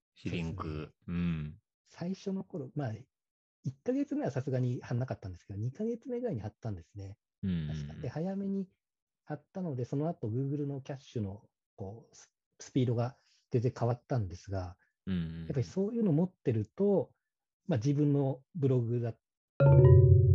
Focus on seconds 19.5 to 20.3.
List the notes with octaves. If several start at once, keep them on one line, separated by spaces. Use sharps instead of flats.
C#3
F2
B2
F#2
G2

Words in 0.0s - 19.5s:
非リンそうですク。うん。最初の頃、まあ、1 ヶ月目はさすがに貼んなかったんですけど、2ヶ月目ぐらいに貼ったんですね。で、早めに 貼ったので、その後 Google のキャッシュのこうススピードが 全然変わったんですが、うん。やっぱりそういうの持ってると、まあ、自分のブログだ、